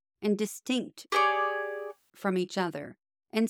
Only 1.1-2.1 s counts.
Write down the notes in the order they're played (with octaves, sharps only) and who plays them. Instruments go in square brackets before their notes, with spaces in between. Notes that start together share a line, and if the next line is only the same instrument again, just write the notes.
[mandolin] G4 G#4 C#5 D5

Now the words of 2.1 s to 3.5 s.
from each other, and